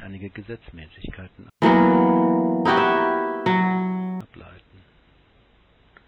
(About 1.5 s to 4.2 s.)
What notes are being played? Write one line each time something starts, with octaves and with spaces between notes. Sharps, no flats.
E3 F#3 A#3 B3
D#4 E4 F#4 G4
E5
F#3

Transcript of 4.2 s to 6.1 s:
ableiten.